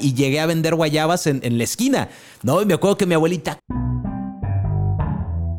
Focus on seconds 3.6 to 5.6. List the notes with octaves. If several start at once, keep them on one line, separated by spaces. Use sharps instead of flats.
B1 B3
G3 C4
G2 C#3
G1
D#2 C#3 F3 G#3
E2